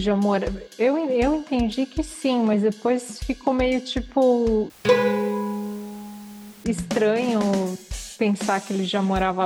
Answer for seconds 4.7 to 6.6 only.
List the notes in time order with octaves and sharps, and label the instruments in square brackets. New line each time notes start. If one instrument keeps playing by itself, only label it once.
[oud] G#3 B4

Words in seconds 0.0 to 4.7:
já mora. Eu, eu entendi que sim, mas depois ficou meio tipo